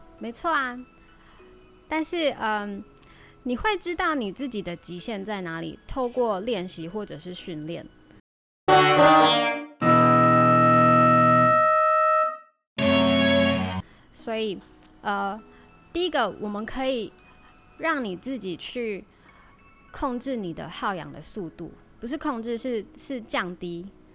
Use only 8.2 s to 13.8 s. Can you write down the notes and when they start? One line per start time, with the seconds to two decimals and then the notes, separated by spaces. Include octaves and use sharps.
8.68 D3 D4 F#4
8.96 D#3 D4
9.20 A#3
9.82 B2 E3 D#5 E6
12.79 F#2 C3 A3 C#5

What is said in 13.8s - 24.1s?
所以呃，第一个我们可以让你自己去控制你的耗氧的速度，不是控制，是是降低。